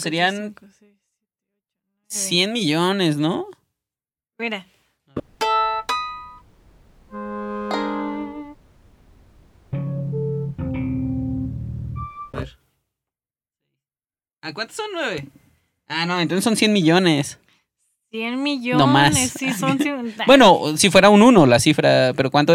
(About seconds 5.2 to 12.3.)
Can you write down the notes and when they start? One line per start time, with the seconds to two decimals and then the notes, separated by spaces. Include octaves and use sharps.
5.41 A4 E5
5.89 B5 D#6
7.11 G#3 C5
7.71 D4 G#4 A#4
9.73 C#3 F3 F#3 C#5
10.12 A4
10.58 F#1 E2 C4
10.74 D#1 C2 C#3
11.95 D6